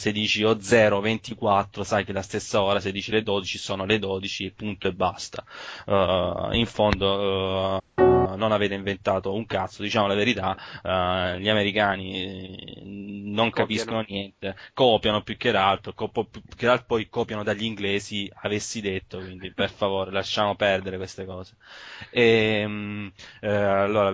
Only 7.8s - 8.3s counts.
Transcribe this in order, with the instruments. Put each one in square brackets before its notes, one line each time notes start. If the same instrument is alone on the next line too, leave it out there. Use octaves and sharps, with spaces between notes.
[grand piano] E2 B2 F#3 C#4 [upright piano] F#4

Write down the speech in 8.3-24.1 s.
non avete inventato un cazzo, diciamo la verità, uh, gli americani eh, non copiano. capiscono niente, copiano più che l'altro, copo, più che l'altro poi copiano dagli inglesi, avessi detto, quindi per favore lasciamo perdere queste cose. E, um, eh, allora,